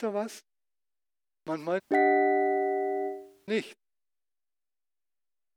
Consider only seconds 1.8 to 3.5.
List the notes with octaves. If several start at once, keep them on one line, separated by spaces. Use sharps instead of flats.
D4 G4 D#5 F#5 B6